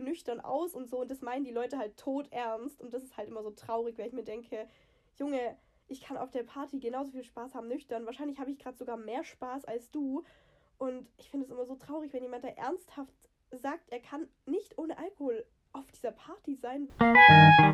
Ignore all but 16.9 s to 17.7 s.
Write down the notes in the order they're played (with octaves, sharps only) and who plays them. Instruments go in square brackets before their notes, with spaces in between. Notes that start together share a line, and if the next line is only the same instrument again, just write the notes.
[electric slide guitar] A#3 [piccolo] F5
[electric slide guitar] B4 [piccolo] G#5
[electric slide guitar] G2 D#3 A#4
D#3 G3